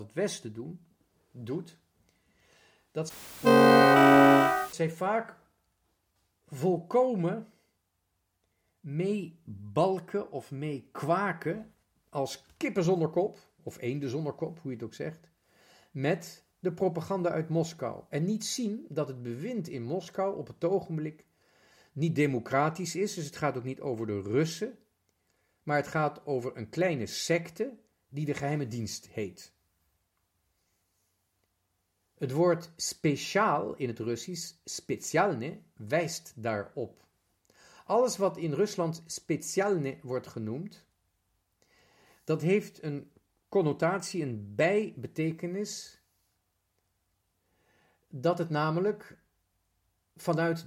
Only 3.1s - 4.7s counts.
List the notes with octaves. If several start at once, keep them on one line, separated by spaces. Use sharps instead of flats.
C#3 A#3 G4 C5 D#5 F#5
C#4 E4